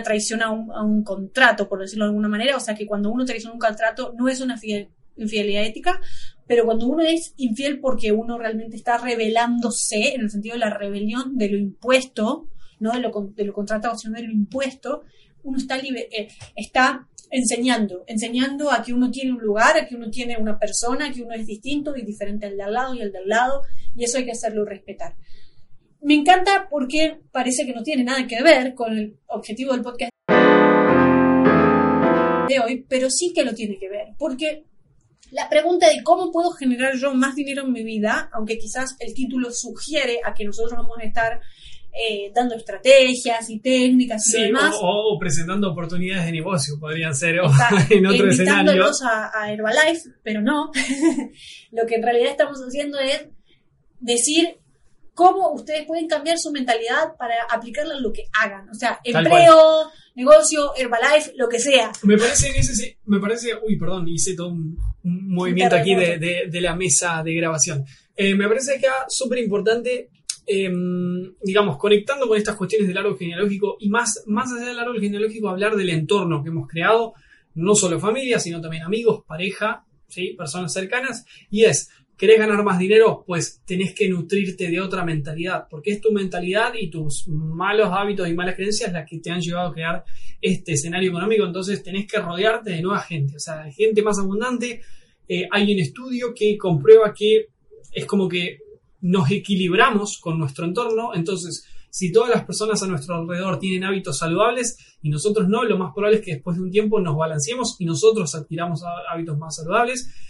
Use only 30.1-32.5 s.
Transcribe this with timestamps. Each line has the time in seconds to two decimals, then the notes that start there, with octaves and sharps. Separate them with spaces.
30.29 F3 G#3 B3 D4
30.87 F2 C3 F3
31.45 F2 E3 A3 D4 G#4
32.02 F3 B3 E4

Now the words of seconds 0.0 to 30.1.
traición a un, a un, contrato, por decirlo de alguna manera, o sea, que cuando uno traiciona un contrato no es una infidelidad ética, pero cuando uno es infiel porque uno realmente está rebelándose, en el sentido de la rebelión de lo impuesto, no de lo, de lo contratado, sino de lo impuesto, uno está, eh, está enseñando, enseñando a que uno tiene un lugar, a que uno tiene una persona, que uno es distinto y diferente al de al lado y al del lado, y eso hay que hacerlo respetar. Me encanta porque parece que no tiene nada que ver con el objetivo del podcast